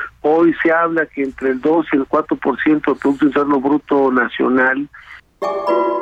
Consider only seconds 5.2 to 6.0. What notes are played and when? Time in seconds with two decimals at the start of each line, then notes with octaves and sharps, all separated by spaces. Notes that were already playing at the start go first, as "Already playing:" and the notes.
5.42 G4 D5 E5 G5 G#5 D6
5.67 F4 F#4 B4 D5 B5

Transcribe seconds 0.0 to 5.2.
Hoy se habla que entre el 2 y el 4% del Producto Interno Bruto Nacional